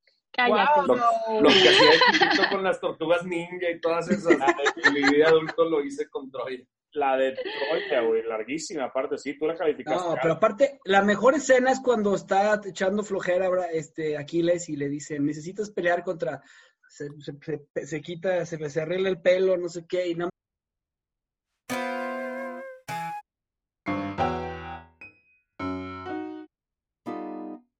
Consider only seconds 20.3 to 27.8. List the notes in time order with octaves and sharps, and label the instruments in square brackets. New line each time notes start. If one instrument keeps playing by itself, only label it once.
[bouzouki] B3 E4 F4 [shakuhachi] C5
[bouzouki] E3 [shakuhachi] G#5
[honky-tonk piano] G#1 G2 C#6 C7
E2 B3 F#4 C#5 G5 E6
D#7
F#2
D#4 F#4
[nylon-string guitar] G3 B3 D#4 F4 G4 A4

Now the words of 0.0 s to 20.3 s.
Cállate. Wow. Lo, lo que hacía de chiquito con las tortugas ninja y todas esas, en mi vida adulto lo hice con Troya. La de Troya, güey, larguísima, aparte, sí, tú la calificaste. No, pero aparte, la mejor escena es cuando está echando flojera ahora, este, Aquiles y le dicen, necesitas pelear contra... Se, se, se- se quita, se, se arregla el pelo, no sé qué, y nada